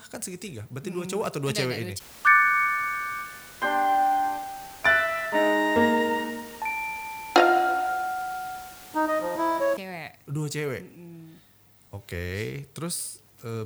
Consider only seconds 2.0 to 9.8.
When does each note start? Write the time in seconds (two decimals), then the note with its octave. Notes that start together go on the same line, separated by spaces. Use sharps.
2.25 D6 F#6 G6 A6 C#7
3.62 D4 G4 G5 C6
4.84 E5 F#6 A6 D7
5.32 G#3 D#4 A#5
5.76 A#3
6.62 A5 D7
7.36 F4 D#5 F5 F#5 F6
8.95 D#4
9.08 D#5
9.20 F3
9.38 E4
9.60 C#5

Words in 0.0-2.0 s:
kan segitiga. Berarti dua cowok atau dua Enggak, cewek enggak, ini? dua